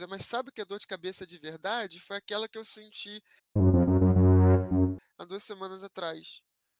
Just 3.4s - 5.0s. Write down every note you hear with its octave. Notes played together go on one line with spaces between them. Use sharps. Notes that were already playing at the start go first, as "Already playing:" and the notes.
G#2
F#2
F2
F#2
F#2
F#2
F#2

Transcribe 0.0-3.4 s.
Zé, mas sabe que a dor de cabeça de verdade foi aquela que eu senti